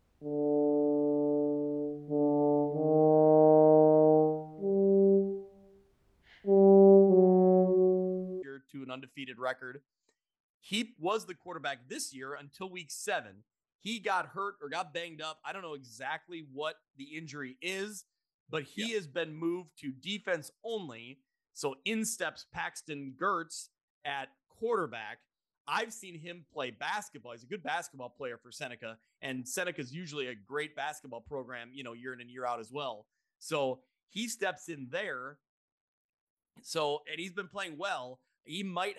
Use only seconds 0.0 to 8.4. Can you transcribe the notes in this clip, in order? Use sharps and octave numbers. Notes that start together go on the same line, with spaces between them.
D3
D3
D#3
G3
G3
F#3
F#3